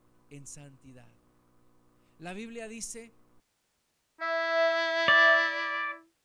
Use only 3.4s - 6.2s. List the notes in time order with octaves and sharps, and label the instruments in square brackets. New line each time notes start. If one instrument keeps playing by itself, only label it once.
[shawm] E4 [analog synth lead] E5
[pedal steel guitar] D5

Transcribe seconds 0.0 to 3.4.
en santidad. La Biblia dice